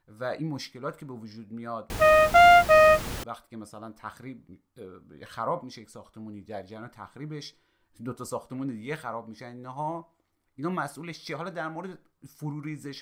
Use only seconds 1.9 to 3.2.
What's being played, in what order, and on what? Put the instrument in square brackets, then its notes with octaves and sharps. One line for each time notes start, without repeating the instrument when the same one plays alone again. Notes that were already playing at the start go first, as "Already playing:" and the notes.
[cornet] D#5
F5
D#5